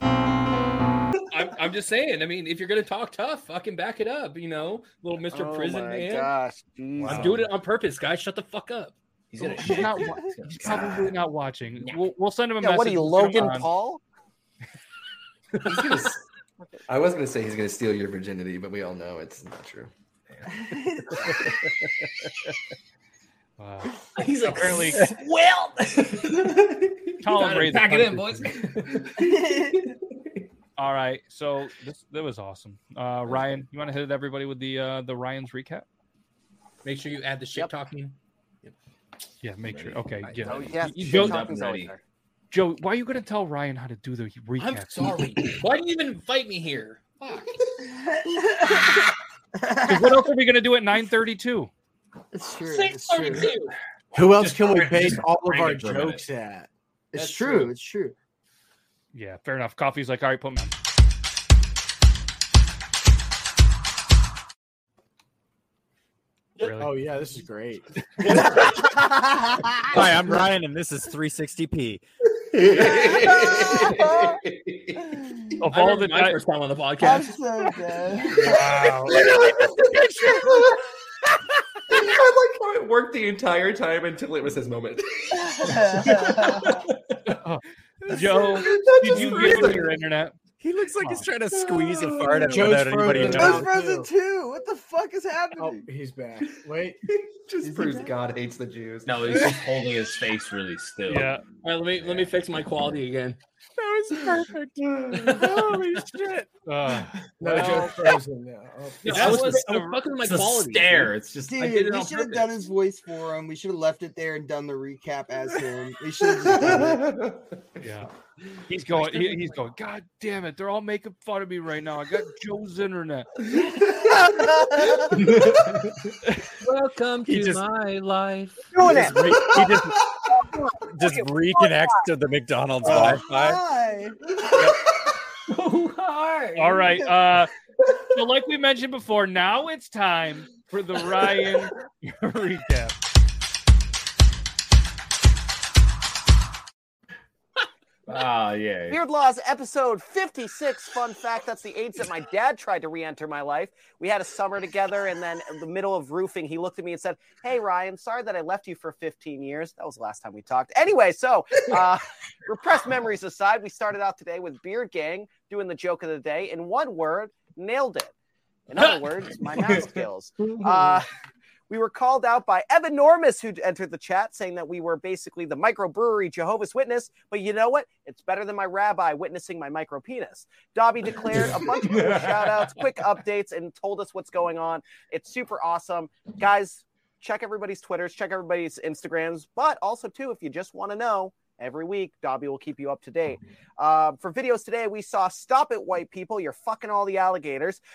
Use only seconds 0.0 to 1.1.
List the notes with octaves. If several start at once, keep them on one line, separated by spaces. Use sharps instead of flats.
B1 B2 C4
C4
C4
B3
B1 B2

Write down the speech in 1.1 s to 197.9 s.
I'm, I'm just saying. I mean, if you're gonna talk tough, fucking back it up. You know, little Mister Oh Prison my Man. gosh. Jesus. I'm doing it on purpose, guys. Shut the fuck up. He's gonna He's not. wa- He's probably not watching. We'll, we'll send him a Yeah, message. what are you, We'll get him Logan. Paul? He's gonna s- I was gonna say he's gonna steal your virginity, but we all know it's not true. Wow. He's like, Apparently- well, Colin Ray, the pack it in, boys. All right, so this that was awesome. Uh, Ryan, you want to hit everybody with the uh, the Ryan's recap? Make sure you add the shit Yep. talking. Yeah, make sure. Okay, yeah. Oh, yes, You- Joe, ready. Joe, why are you going to tell Ryan how to do the recap? I'm sorry. Why do you even invite me here? Fuck. 'Cause what else are we going to do at nine thirty-two? It's true. Six It's true. Who else Just can we base all of our it for a minute. jokes at? It's true. true. It's true. Yeah, fair enough. Coffee's like, all right, put me Really? Oh yeah, this is great. Hi, I'm Ryan, and this is 360p. Of all the my first time on the I'm podcast. so dead. wow. I like how it worked the entire time until it was his moment. Joe, did you give him your internet? He looks like he's oh. trying to squeeze a fart out Joe's without anybody frozen. knowing. Joe's frozen too. What the fuck is happening? Oh, happening? he's back. Wait. Just proves God hates the Jews. No, he's just holding his face really still. Yeah. All right, let me let me fix my quality again. That was perfect. Holy shit. Uh, No, well, Joe's frozen now. Oh, No, That's I was, the- I was fucking with my It's a quality. stare. It's just I did Dude, it we should have done his voice for him. We should have left it there and done the recap as him. We should have done it. yeah. He's going. He, he's going. God damn it! They're all making fun of me right now. I got Joe's internet. Welcome He to just- my life. Doing Just it. re- he just, just reconnects to the McDonald's Wi-Fi. Hi. All right. Uh, so, like we mentioned before, now it's time for the Ryan recap. Ah, yeah. Beard Laws episode 56. Fun fact that's the age that my dad tried to re enter my life. We had a summer together, and then in the middle of roofing, he looked at me and said, Hey, Ryan, sorry that I left you for 15 years. That was the last time we talked. Anyway, so uh, repressed memories aside, we started out today with Beard Gang doing the joke of the day. In one word, nailed it. In other words, my math skills. Uh, we were called out by Evan Normus, who entered the chat saying that we were basically the microbrewery Jehovah's Witness. But you know what? It's better than my rabbi witnessing my micro penis. Dobby declared a bunch of cool shout outs, quick updates, and told us what's going on. It's super awesome. Guys, check everybody's Twitters, check everybody's Instagrams. But also, too, if you just want to know, every week, Dobby will keep you up to date. Uh, for videos today, we saw Stop It, White People. You're fucking all the alligators.